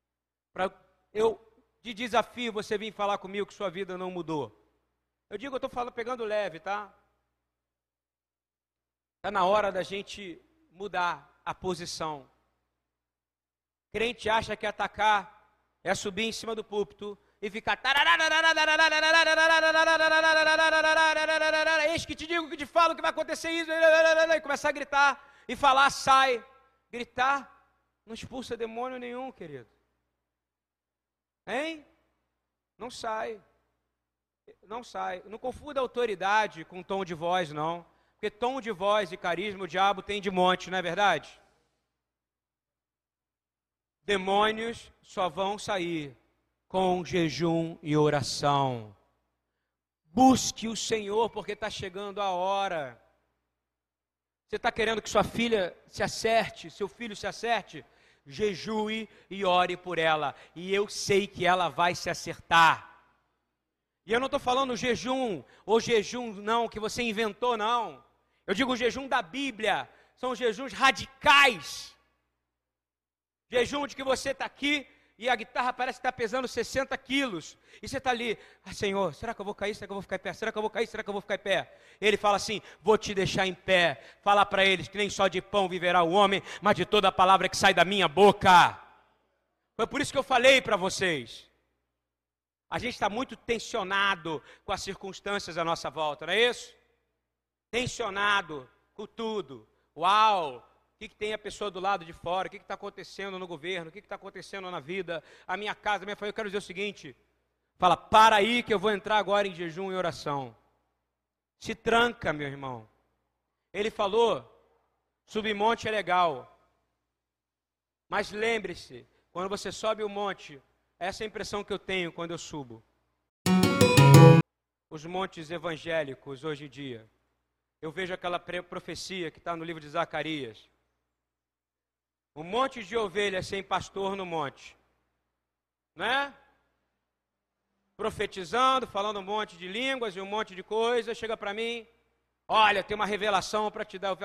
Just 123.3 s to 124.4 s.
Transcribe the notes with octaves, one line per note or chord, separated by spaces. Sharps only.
F#3
C#4
B4
C#3
E3